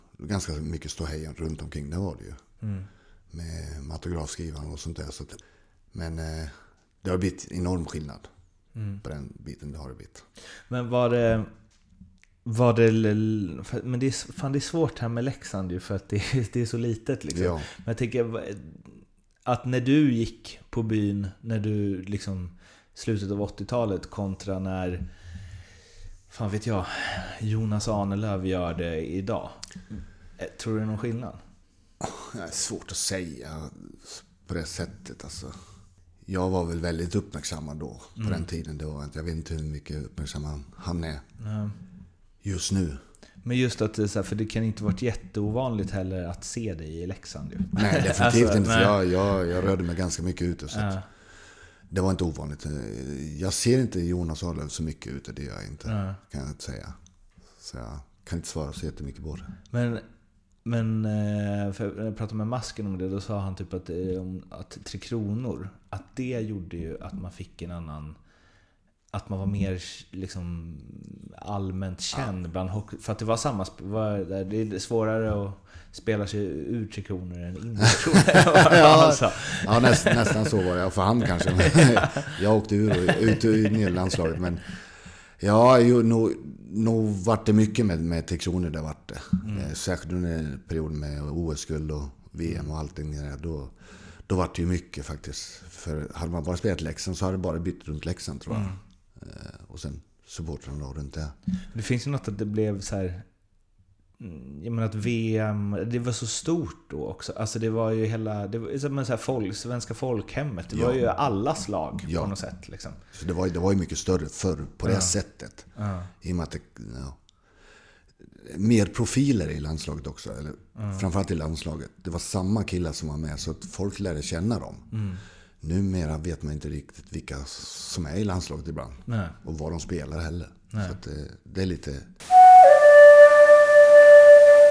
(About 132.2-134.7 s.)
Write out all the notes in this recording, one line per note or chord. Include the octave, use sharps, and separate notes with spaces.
F#5
C#5
D5
D5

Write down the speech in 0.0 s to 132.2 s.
ganska mycket ståhej runt omkring. Det var det ju. Med matografskrivaren och sånt där. Så att, men eh, det har blivit enorm skillnad mm. på den biten. Det har det blivit. Men var det... Var det, men det är, fan det är svårt här med Leksand ju för att det, det är så litet liksom. Ja. Men jag tänker att när du gick på byn, när du liksom slutet av 80-talet kontra när, fan vet jag, Jonas Ahnelöv gör det idag. Eh, tror du det är någon skillnad? Det är svårt att säga på det sättet. Alltså. Jag var väl väldigt uppmärksammad då, på mm. den tiden. Det var, jag vet inte hur mycket uppmärksammad han är mm. just nu. Men just att det, för det kan inte varit jätteovanligt heller att se dig i Leksand ju. Nej, definitivt alltså, inte. För jag, jag, jag rörde mig ganska mycket ute. Så ja. Det var inte ovanligt. Jag ser inte Jonas Ahlöf så mycket ute, det gör jag inte. Kan jag inte säga. Så jag kan inte svara så jättemycket på det. Men men eh, när jag pratade med Masken om det, då sa han typ att, att Tre Kronor, att det gjorde ju att man fick en annan... Att man var mer liksom, allmänt känd ja. bland hockey. För att det var samma... Det är svårare att spela sig ur Tre Kronor än in ja, ja näst, nästan så var det. För han kanske. jag åkte ur ut ur landslaget. Men Ja, jo, nog, nog vart det mycket med, med Kronor. Det vart det. Mm. Eh, särskilt under perioden med OS-guld och VM och allting. Då, då vart det ju mycket faktiskt. För hade man bara spelat Leksand så hade det bara bytt runt Leksand tror jag. Mm. Eh, och sen supportrarna runt det. Det finns ju något att det blev så här jag menar att VM, det var så stort då också. Alltså det var ju hela, det var som så här folk, svenska folkhemmet. Det ja. var ju alla slag ja. på något sätt. Liksom. Så det, var, det var ju mycket större förr på det ja. sättet. I och med att det, mer profiler i landslaget också. Eller, mm. Framförallt i landslaget. Det var samma killar som var med så att folk lärde känna dem. Mm. numera vet man inte riktigt vilka som är i landslaget ibland. Nej. Och vad de spelar heller. Nej. Så det, det är lite,